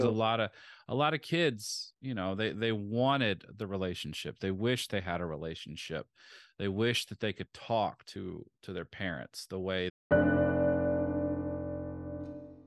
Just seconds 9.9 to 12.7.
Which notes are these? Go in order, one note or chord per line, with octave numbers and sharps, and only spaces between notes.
F1 D4 D5 F#6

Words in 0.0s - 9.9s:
a lot of a lot of kids you know they they wanted the relationship. They wish they had a relationship. They wish that they could talk to to their parents the way